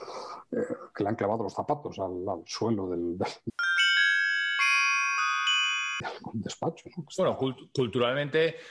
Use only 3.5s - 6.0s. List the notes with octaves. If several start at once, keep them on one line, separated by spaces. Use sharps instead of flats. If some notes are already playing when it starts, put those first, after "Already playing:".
F6 G6
F6 G6 C#7 E7 F#7
G#6
C#6 C7 D7 D#7
D#6 F#6
D#7 F#7